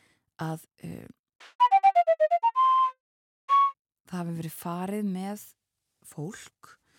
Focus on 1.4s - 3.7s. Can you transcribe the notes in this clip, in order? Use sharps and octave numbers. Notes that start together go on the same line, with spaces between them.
B5
G5
G5
F5
E5
D#5
F5
A#5
C6
C#6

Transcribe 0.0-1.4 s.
að eh,